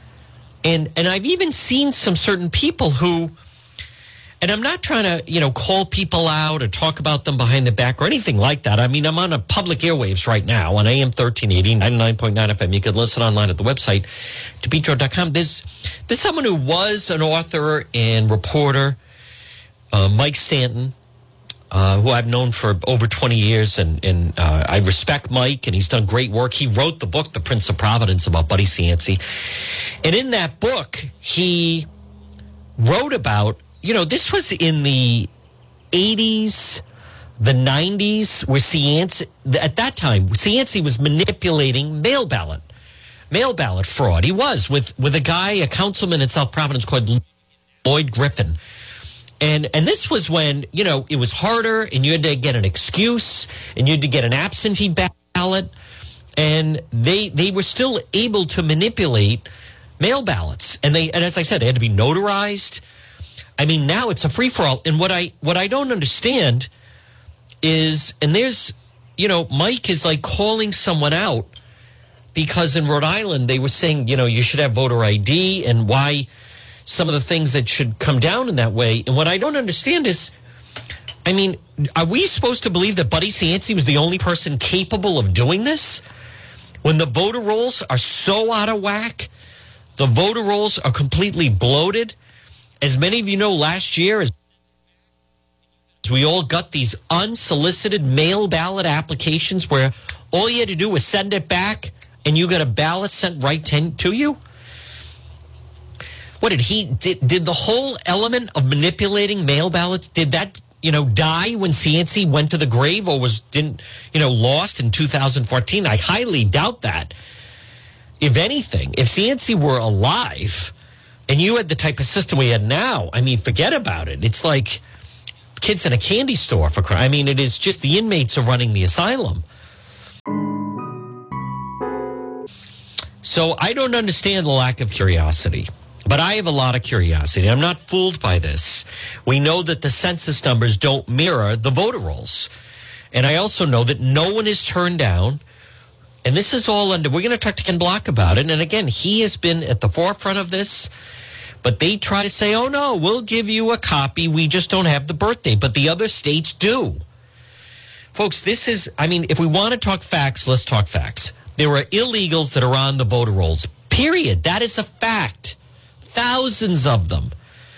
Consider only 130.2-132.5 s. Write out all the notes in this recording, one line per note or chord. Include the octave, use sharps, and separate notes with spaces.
A2 D#3 G#3 D4 B5 C6
B2 F#4 D#6
C2 B5 C#6
C4 F#4 G#4 A4 B4 F#5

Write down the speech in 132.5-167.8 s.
So I don't understand the lack of curiosity. But I have a lot of curiosity. I'm not fooled by this. We know that the census numbers don't mirror the voter rolls. And I also know that no one is turned down. And this is all under, we're going to talk to Ken Block about it. And again, he has been at the forefront of this. But they try to say, oh no, we'll give you a copy. We just don't have the birthday. But the other states do. Folks, this is, I mean, if we want to talk facts, let's talk facts. There are illegals that are on the voter rolls, period. That is a fact thousands of them.